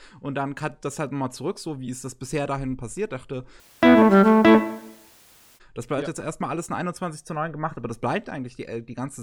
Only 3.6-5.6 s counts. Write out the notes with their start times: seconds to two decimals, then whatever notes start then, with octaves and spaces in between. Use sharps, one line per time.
3.83 B3 E4
3.96 A3
4.10 G3
4.24 A3
4.45 A3 E4